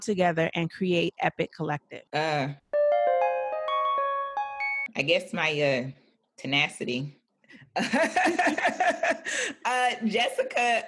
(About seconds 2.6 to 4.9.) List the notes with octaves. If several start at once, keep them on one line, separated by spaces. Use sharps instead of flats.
D5
F5
C5
G#5
D#5
C#6
C#6
C#5
G#5
C#7